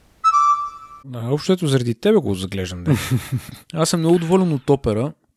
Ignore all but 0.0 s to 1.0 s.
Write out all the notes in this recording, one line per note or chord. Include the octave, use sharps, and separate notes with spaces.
E6
D6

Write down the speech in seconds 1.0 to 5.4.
Общо ето заради тебе го заглеждам. Да. Аз съм много доволен от опера.